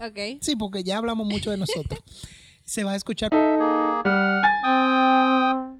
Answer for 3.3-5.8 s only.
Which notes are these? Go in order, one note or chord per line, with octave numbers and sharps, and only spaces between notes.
D#4 A4 E5
A#3 G#4
G3 F#5 F6
G#5 A6
C4 G5 D#6